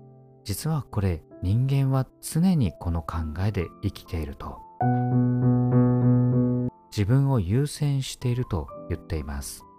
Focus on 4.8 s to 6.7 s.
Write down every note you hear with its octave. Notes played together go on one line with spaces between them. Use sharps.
B2 F#5
B2
B2
B2
B2
B2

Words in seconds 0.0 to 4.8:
実はこれ人間は常にこの考えで生きていると、